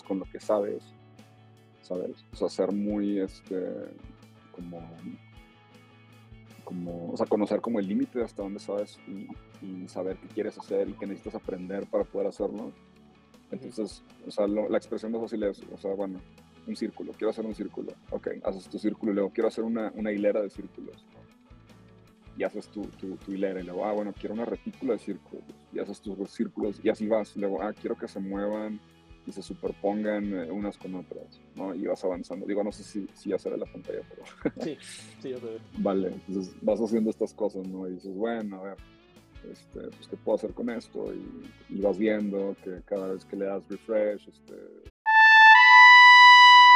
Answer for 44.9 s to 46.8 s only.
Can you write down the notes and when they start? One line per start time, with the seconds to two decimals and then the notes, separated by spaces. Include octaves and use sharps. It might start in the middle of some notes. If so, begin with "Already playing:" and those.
45.07 A5
45.55 B5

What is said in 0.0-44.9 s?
con lo que sabes ¿sabes? O sea, ser muy, este, como, como, o sea, conocer como el límite de hasta dónde sabes y, y, saber qué quieres hacer y qué necesitas aprender para poder hacerlo. Entonces, o sea, lo, la expresión más fácil es, o sea, bueno, un círculo, quiero hacer un círculo, ok, haces tu círculo y luego quiero hacer una, una hilera de círculos. Y haces tu, tu, tu, hilera y luego, ah, bueno, quiero una retícula de círculos y haces tus círculos y así vas. Y luego, ah, quiero que se muevan y se superpongan eh, unas con otras, ¿no? Y vas avanzando. Digo, no sé si, si ya se ve la pantalla, pero... sí, sí, ya se ve. Vale, entonces vas haciendo estas cosas, ¿no? Y dices, bueno, a ver, este, pues, ¿qué puedo hacer con esto? Y, y, vas viendo que cada vez que le das refresh, este,